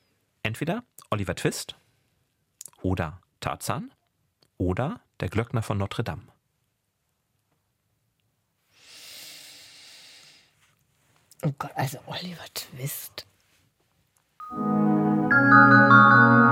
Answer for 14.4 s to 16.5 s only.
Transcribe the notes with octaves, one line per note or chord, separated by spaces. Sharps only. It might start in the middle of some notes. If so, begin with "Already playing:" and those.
Already playing: D#6
D#3 G#3 B3
B2 G#3 C#4 F6 G#6
D#6 F#6
D#6 F#6
C#6 F6
B2 A#3 C#4 D#6 F#6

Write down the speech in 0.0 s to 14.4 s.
entweder Oliver Twist oder Tarzan oder der Glöckner von Notre Dame. Oh Gott, also Oliver Twist